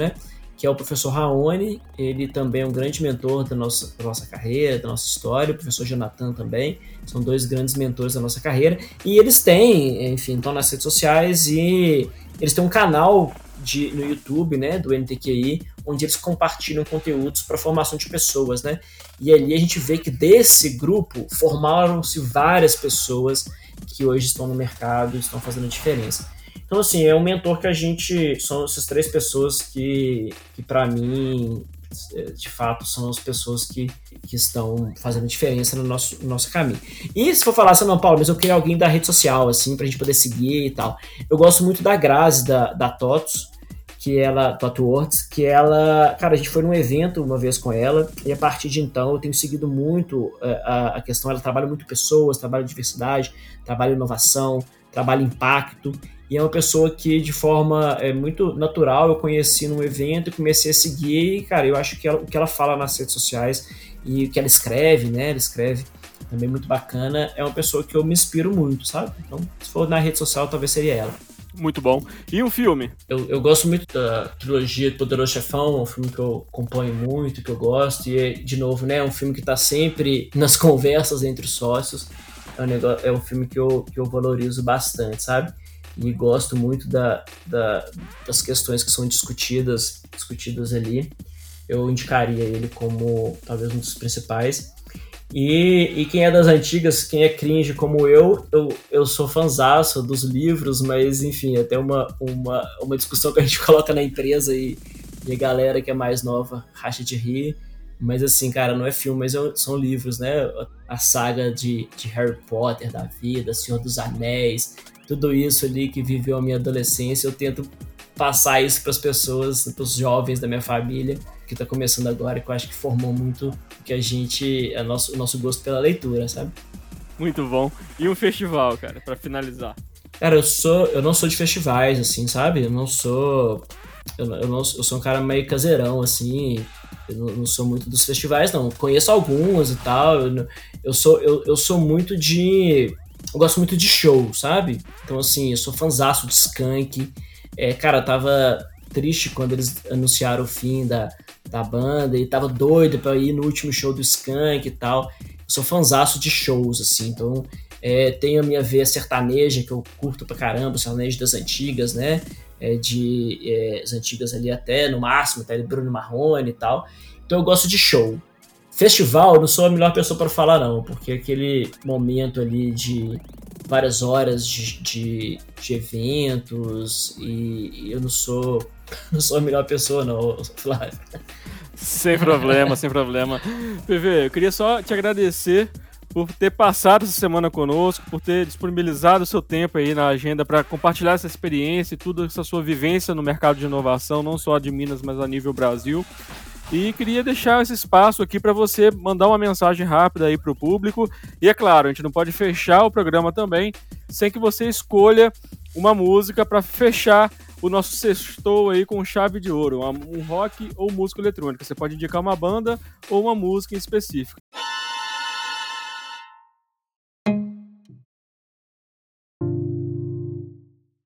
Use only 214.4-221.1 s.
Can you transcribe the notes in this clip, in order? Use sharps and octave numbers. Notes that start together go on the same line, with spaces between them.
A5 A#5 C6 E6 F#6 A6
G#3
G#2 C3 D#3 D4 F4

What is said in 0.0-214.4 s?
né, que é o professor Raoni, ele também é um grande mentor da nossa, da nossa carreira, da nossa história, o professor Jonathan também, são dois grandes mentores da nossa carreira, e eles têm, enfim, estão nas redes sociais e eles têm um canal de, no YouTube, né, do NTQI, onde eles compartilham conteúdos para formação de pessoas, né? E ali a gente vê que desse grupo formaram-se várias pessoas que hoje estão no mercado, estão fazendo diferença. Então, assim, é um mentor que a gente. São essas três pessoas que, que para mim, de fato, são as pessoas que, que estão fazendo diferença no nosso, no nosso caminho. E se for falar assim, não, Paulo, mas eu queria alguém da rede social, assim, pra gente poder seguir e tal. Eu gosto muito da Grazi, da, da TOTOS, que ela, Toto Words, que ela, cara, a gente foi num evento uma vez com ela, e a partir de então eu tenho seguido muito uh, a, a questão, ela trabalha muito pessoas, trabalha diversidade, trabalha inovação, trabalha impacto, e é uma pessoa que, de forma é, muito natural, eu conheci num evento comecei a seguir. E, cara, eu acho que ela, o que ela fala nas redes sociais e o que ela escreve, né? Ela escreve também muito bacana. É uma pessoa que eu me inspiro muito, sabe? Então, se for na rede social, talvez seria ela. Muito bom. E um filme? Eu, eu gosto muito da trilogia Poderoso Chefão, é um filme que eu acompanho muito, que eu gosto. E, de novo, né? É um filme que está sempre nas conversas entre os sócios. É um, negócio, é um filme que eu, que eu valorizo bastante, sabe? e gosto muito da, da, das questões que são discutidas, discutidas ali. Eu indicaria ele como talvez um dos principais. E, e quem é das antigas, quem é cringe como eu, eu, eu sou fanzaço dos livros, mas enfim, até uma, uma, uma discussão que a gente coloca na empresa e, e a galera que é mais nova racha de rir. Mas assim, cara, não é filme, mas é são livros, né? A saga de, de Harry Potter da vida, Senhor dos Anéis, tudo isso ali que viveu a minha adolescência, eu tento passar isso para as pessoas, para os jovens da minha família, que está começando agora, que eu acho que formou muito que a gente, é nosso, o nosso gosto pela leitura, sabe? Muito bom. E um festival, cara, para finalizar. Cara, eu sou, eu não sou de festivais, assim, sabe? Eu não sou, eu, eu, não, eu sou um cara meio caseirão, assim. Eu não, não, sou muito dos festivais, não. Conheço alguns e tal. Eu, eu sou, eu, eu sou muito de eu gosto muito de show, sabe? Então, assim, eu sou fanzaço de Skank. É, cara, eu tava triste quando eles anunciaram o fim da, da banda e tava doido pra ir no último show do Skank e tal. Eu sou fanzaço de shows, assim, então é, tenho a minha veia sertaneja, que eu curto pra caramba, sertanejo das antigas, né? É, de é, as antigas ali até no máximo, até Bruno Marrone e tal. Então eu gosto de show. Festival, eu não sou a melhor pessoa para falar, não, porque aquele momento ali de várias horas de, de, de eventos e, eu não sou, não sou a melhor pessoa, não, Flávio. Sem problema, sem problema. PV, eu queria só te agradecer por ter passado essa semana conosco, por ter disponibilizado o seu tempo aí na agenda para compartilhar essa experiência e toda essa sua vivência no mercado de inovação, não só de Minas, mas a nível Brasil. E queria deixar esse espaço aqui para você mandar uma mensagem rápida aí para o público. E é claro, a gente não pode fechar o programa também sem que você escolha uma música para fechar o nosso sextou aí com chave de ouro, um rock ou música eletrônica. Você pode indicar uma banda ou uma música em específico.